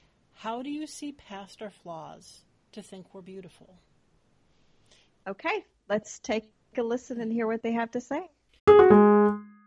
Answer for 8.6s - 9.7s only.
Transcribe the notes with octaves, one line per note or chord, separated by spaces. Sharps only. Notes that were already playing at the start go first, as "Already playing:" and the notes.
G#4
F#4
G#3